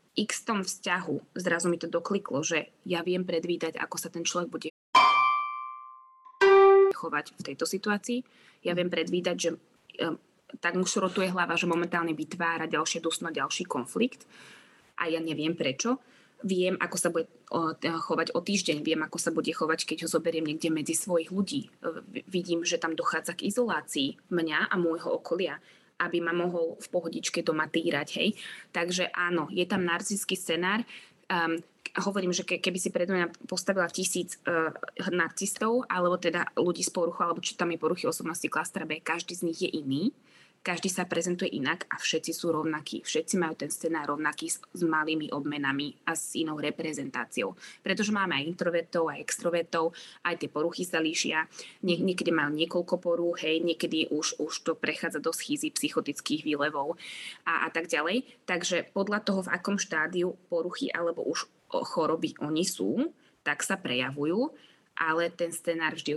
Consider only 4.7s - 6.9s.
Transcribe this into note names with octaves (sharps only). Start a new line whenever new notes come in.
C6 D6
G4